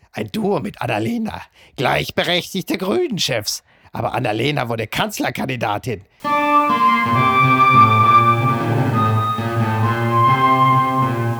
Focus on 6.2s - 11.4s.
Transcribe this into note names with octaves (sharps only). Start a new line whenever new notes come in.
D4 D6
A#3 C6
A#2
C3 D6
C3
A2
A#2
C3
A#2
D#3
D3
C3
A#2
A2 D#6
D#6
A#2
A2
A#2 C6
C3
C3
A#2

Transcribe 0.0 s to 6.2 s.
ein Duo mit Annalena, gleichberechtigte Grünen-Chefs. Aber Annalena wurde Kanzlerkandidatin.